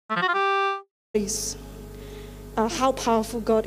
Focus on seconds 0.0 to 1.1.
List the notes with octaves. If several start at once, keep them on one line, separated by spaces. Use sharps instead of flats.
A3
F3
F#4
F4
G4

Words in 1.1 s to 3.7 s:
is, uh, how powerful God